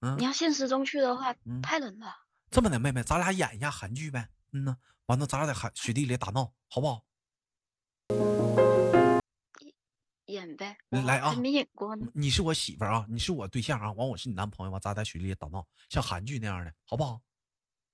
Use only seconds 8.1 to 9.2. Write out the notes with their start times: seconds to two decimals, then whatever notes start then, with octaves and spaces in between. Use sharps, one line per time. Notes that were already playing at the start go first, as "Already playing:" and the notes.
Already playing: A#2 G#3 G#4 C5
8.20 G#3
8.39 A#2
8.57 F#3 G#4 C5
8.75 F#3
8.93 C3 F4 G#4